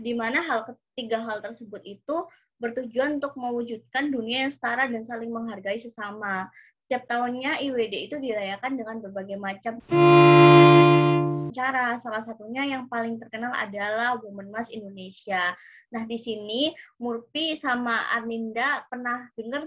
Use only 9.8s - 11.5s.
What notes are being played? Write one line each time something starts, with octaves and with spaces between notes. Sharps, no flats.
D3 F4